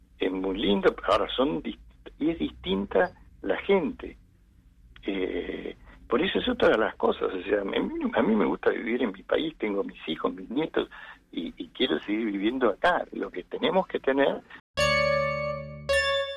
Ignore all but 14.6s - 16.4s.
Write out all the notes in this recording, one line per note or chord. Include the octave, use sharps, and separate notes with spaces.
D2 C#5 D5 C#7
C#5 A6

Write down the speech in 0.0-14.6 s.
es muy lindo, ahora son y es distinta la gente. Eh, por eso es otra de las cosas. O sea, a mí, me gusta vivir en mi país, tengo mis hijos, mis nietos, y, quiero seguir viviendo acá. Lo que tenemos que tener